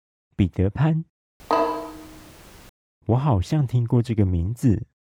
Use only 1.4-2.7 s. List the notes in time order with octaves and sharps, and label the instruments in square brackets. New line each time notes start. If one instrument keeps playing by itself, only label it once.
[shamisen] D#3 E4